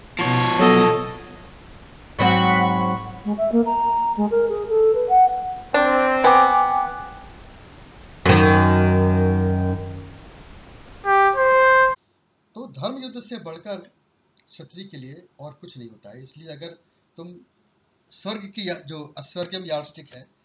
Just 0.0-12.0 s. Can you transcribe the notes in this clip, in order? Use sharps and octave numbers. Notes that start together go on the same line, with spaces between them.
B2 F3 C#5
F#3 B3 A4 D#5
G#2 F#3 C4 F#5 B5 C#6
G#3
E5
A#3
A#5
G#3
A#4
G#4
A4
B4
F#5
C4 D4
B3 G5 G#5 D6
F#2 D#3
G4
C5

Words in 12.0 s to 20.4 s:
तो धर्म युद्ध से बढ़कर क्षत्रिय के लिए और कुछ नहीं होता है। इसलिए अगर तुम स्वर्ग की जो अस्वर्गम यार्डस्टिक है,